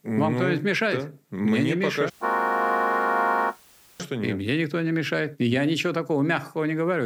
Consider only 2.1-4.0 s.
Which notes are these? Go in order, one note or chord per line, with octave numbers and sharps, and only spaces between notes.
G#3 A#3 C4 F4 F#4 A#4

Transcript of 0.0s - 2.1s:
Вам ну, кто-нибудь мешает? Да. Мне, мне не пока мешает.